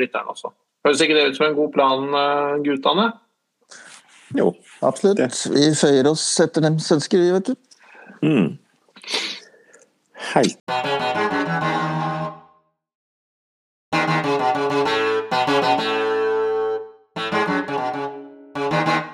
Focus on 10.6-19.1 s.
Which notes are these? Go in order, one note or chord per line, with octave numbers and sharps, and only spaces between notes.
B2 B3
C#3 C#4
B2 B3
G#2 G#3
F#2 F#3
E2 E3
D#2 D#3
D#2 D#3
D#2 D#3
C#3
B2
C#3
C#3
A2 A3
B2 B3
C#3 C#4
B2 B3
A2 A3
A2 A3
G#2 G#3
F#2 F#3
C#3
B2
C#3
C#3
D#2 D#3
D#2 D#3